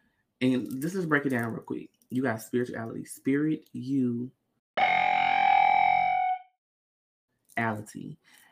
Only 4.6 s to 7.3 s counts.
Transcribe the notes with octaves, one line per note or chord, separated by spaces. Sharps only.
F#5 G5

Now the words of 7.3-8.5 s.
ality.